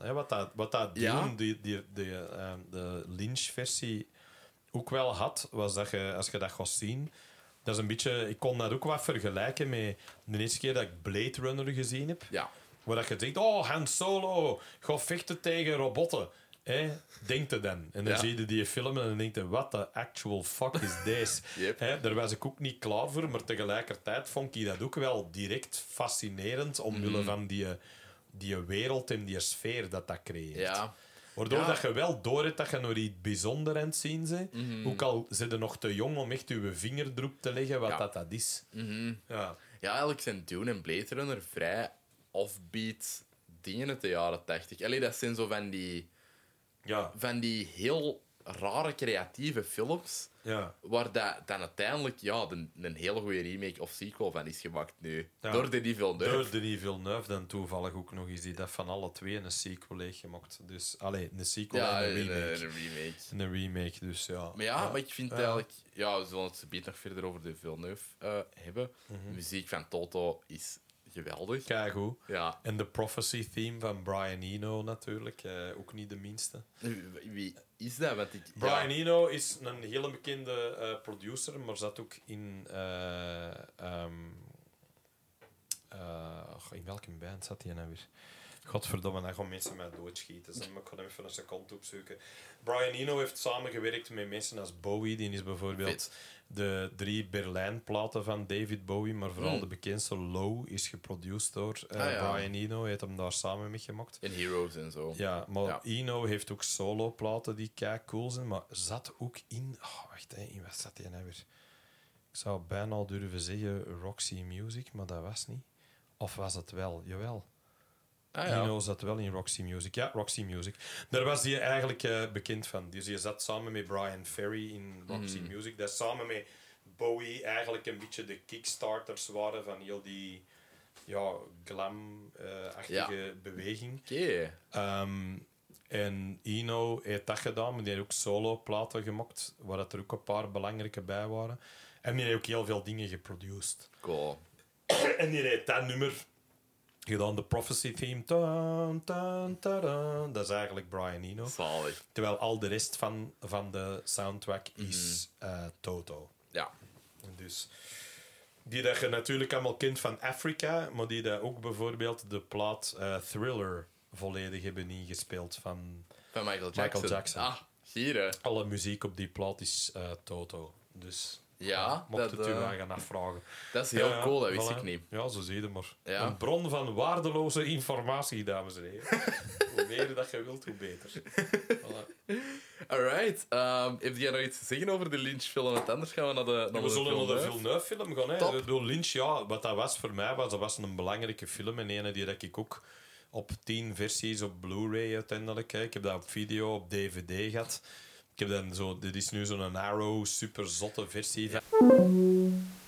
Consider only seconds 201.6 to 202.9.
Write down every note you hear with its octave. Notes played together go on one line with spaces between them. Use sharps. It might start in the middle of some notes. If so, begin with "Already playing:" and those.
A4
B3
C5
F#3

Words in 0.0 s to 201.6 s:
Hè, wat dat, wat dat Ja. Dune, die, die, die, eh, de Lynch-versie ook wel had, was dat je, als je dat gaat zien... Dat is een beetje... Ik kon dat ook wat vergelijken met de eerste keer dat ik Blade Runner gezien heb. Ja. Waar dat je denkt, oh, Han Solo, ga vechten tegen robotten. Hè? Denkt je dan. En dan Ja. zie je die film en dan denk je, what the actual fuck is this? Yep. Daar was ik ook niet klaar voor, maar tegelijkertijd vond ik dat ook wel direct fascinerend, omwille Mhm. van die, die wereld en die sfeer dat dat creëert. Ja. Waardoor Ja. dat je wel door hebt dat je nog iets bijzonders aan het zien bent. Mhm. Ook al zit je nog te jong om echt je vinger erop te leggen wat. Mhm. dat, dat is. Ja. Ja, eigenlijk zijn Dune en Blade Runner vrij offbeat dingen uit de jaren 80. Allee, dat zijn zo van die, Ja. van die heel rare creatieve films. Ja. Waar dat, dan uiteindelijk ja, een, een hele goede remake of sequel van is gemaakt nu. Ja. Door Denis Villeneuve. Door Denis Villeneuve dan toevallig ook nog eens die dat van alle twee een sequel heeft gemaakt. Dus, allee, een sequel Ja, en een remake. een remake. En een remake, dus ja. Maar ja, maar ik vind eigenlijk... Ja, we zullen het beter nog verder over de Villeneuve eh, hebben. Mhm. De muziek van Toto is geweldig. Kijk hoe. Ja. En de Prophecy theme van Brian Eno natuurlijk, eh, ook niet de minste. Wie is dat? Want ik... Brian ja, Eno is een hele bekende eh, producer, maar zat ook in. eh, ehm, eh, in welke band zat hij nou weer? Godverdomme, dan gaan mensen mij doodschieten. Dus ik ga hem even een seconde opzoeken. Brian Eno heeft samengewerkt met mensen als Bowie. Die is bijvoorbeeld de drie Berlijn-platen van David Bowie. Maar vooral Hmm. de bekendste Low is geproduceerd door Ah, ja. Brian Eno. Hij heeft hem daar samen mee gemaakt. In Heroes en zo. Ja, maar Ja. Eno heeft ook solo-platen die kei cool zijn. Maar zat ook in... Oh, wacht, hè, in wat zat hij nou weer? Ik zou bijna al durven zeggen Roxy Music, maar dat was niet. Of was het wel? Jawel. Ah, ja. Zat wel in Roxy Music. Ja, Roxy Music. Daar was hij eigenlijk eh, bekend van. Dus je zat samen met Brian Ferry in Roxy Mhm. Music. Dat samen met Bowie eigenlijk een beetje de kickstarters waren van heel die ja, glam-achtige beweging. Oké. Ehm, en Eno heeft dat gedaan, maar die heeft ook solo-platen gemaakt, waar dat er ook een paar belangrijke bij waren. En die heeft ook heel veel dingen geproduced. Cool. En die heeft dat nummer gedaan, de Prophecy theme. Dun, dun, dun, dun. Dat is eigenlijk Brian Eno. Zalig. Terwijl al de rest van, van de soundtrack is eh, Toto. Ja. Dus die dat je natuurlijk allemaal kent van Afrika, maar die dat ook bijvoorbeeld de plaat eh, Thriller volledig hebben ingespeeld van Van Michael Jackson. Michael Jackson. Ah, hier hè. alle muziek op die plaat is eh, Toto. Dus Ja, mocht dat, het u eh, gaan afvragen. Dat is heel Ja, cool, dat wist voilà. ik niet. Ja, zo zie je maar. Ja. Een bron van waardeloze informatie, dames en heren. hoe meer dat je wilt, hoe beter. Voilà. Alright. Um, heb jij nog iets te zeggen over de Lynch-film? Want anders gaan we naar de, naar we de zullen naar de film. Villeneuve-film gaan. Hè. Top. Ik bedoel, Lynch, ja, wat dat was voor mij, was, dat was een belangrijke film. En ene die dat ik ook op tien versies op Blu-ray uiteindelijk. Hè. Ik heb dat op video, op DVD gehad. Ik heb dan zo, dit is nu zo'n Arrow super zotte versie van.